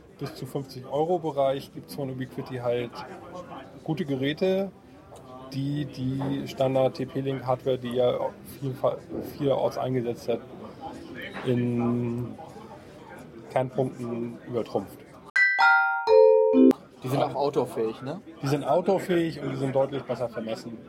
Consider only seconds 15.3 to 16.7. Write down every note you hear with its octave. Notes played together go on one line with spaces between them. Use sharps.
G6 B6
G5 A#5 F6
A4 C5 A#5
C4 E4 G4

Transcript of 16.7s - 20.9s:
Die sind auch outdoorfähig, ne? Die sind outdoorfähig und die sind deutlich besser vermessen.